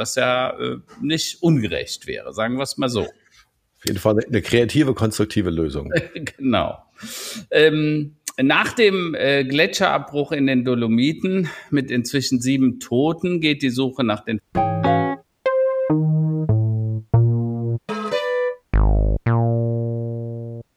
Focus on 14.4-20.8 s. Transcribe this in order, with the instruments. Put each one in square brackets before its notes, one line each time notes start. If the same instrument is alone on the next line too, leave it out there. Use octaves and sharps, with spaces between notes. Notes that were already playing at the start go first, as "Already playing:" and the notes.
[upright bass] G#2 E3 [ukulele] G#4 C#5 G5
[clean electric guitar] C#4 [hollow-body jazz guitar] F#4 B4 F5
[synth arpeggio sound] C5
D#3
A2
A#2
[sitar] G#3
B4 D5
[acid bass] G#1
A#2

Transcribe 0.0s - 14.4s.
was ja äh, nicht ungerecht wäre, sagen wir es mal so. Auf jeden Fall eine kreative, konstruktive Lösung. genau. Ähm, nach dem äh, Gletscherabbruch in den Dolomiten mit inzwischen sieben Toten geht die Suche nach den